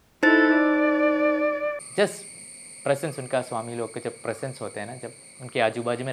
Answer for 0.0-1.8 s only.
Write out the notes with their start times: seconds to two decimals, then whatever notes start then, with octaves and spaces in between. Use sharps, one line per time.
0.23 D#4 E4 A4 C5 A6
0.54 D5